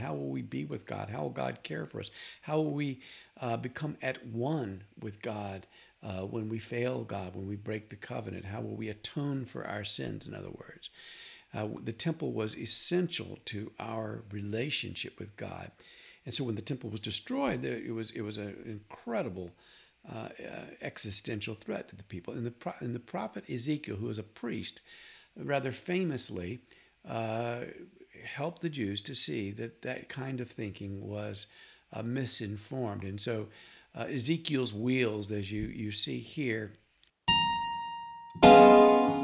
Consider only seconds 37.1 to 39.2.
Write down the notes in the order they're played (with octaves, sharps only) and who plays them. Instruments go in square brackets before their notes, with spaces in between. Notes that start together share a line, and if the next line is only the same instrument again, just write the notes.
[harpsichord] A#5
[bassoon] G#3 [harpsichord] B3 F4 [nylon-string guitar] C#4 A5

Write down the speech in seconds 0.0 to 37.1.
How will we be with God? How will God care for us? How will we uh, become at one with God uh, when we fail God, when we break the covenant? How will we atone for our sins, in other words? Uh, the temple was essential to our relationship with God. And so when the temple was destroyed, it was, it was an incredible uh, uh, existential threat to the people. And the, and the prophet Ezekiel, who was a priest, rather famously uh, helped the Jews to see that that kind of thinking was uh, misinformed. And so uh, Ezekiel's wheels, as you, you see here,